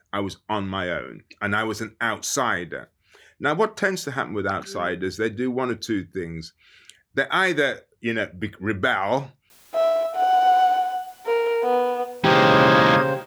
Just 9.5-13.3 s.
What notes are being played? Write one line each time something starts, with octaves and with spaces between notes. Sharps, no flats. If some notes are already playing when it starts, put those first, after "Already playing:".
E5
F#5
A#4
B3
C#3 E3 G#3 A#3 D#4 G4 C5 G#6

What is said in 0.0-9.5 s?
I was on my own and I was an outsider. Now, what tends to happen with outsiders, they do one or two things. They either you know, be, rebel